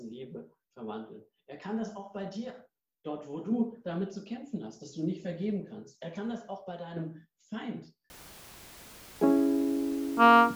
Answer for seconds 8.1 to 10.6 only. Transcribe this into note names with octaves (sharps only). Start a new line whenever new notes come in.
C#4 E4 G#4
A#3